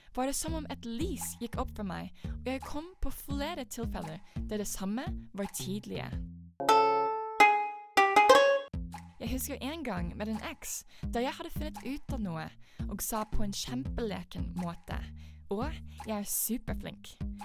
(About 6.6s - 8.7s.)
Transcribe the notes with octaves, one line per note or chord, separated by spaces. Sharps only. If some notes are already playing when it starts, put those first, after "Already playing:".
Already playing: C#3 F3
A4
G#4
G4
G#4
C5
C#5